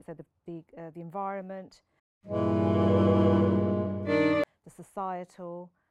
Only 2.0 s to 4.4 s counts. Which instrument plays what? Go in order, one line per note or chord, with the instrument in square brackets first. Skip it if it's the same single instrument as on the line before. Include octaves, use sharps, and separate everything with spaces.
[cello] G2 [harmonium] A#2 G#3 [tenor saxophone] E3
[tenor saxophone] D#3 [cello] D4 D5